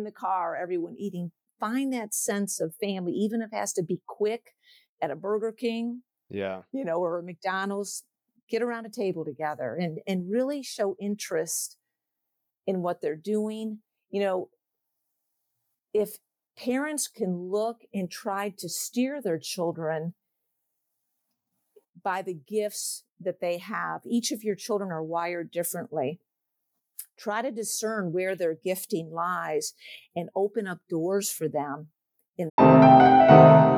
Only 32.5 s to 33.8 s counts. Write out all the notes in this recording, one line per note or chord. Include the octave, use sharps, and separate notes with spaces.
C3 D#3 A3 C4 D#4 A5
G5
F#5
G5
E5
C3 D#3 A3 C4 D#4 F#5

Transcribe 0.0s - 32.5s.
the car, everyone eating. Find that sense of family, even if it has to be quick at a Burger King, yeah, you know, or a McDonald's. Get around a table together and and really show interest in what they're doing. You know, if parents can look and try to steer their children by the gifts that they have. Each of your children are wired differently. Try to discern where their gifting lies and open up doors for them in